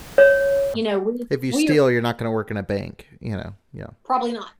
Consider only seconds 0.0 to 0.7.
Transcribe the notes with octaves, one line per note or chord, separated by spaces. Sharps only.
C#5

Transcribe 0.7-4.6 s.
You know, we, if you steal, are, you're not going to work in a bank. You know, yeah, probably not.